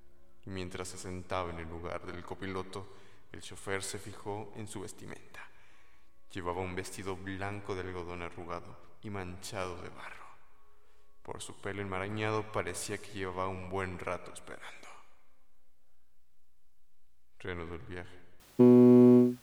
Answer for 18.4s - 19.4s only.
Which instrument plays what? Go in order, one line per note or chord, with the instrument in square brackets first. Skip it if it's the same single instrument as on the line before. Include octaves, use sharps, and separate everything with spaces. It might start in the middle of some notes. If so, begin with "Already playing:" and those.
[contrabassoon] B2